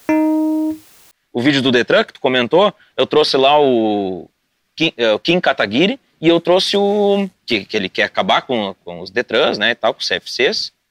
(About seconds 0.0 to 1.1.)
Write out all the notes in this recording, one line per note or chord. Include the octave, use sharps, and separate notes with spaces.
D#4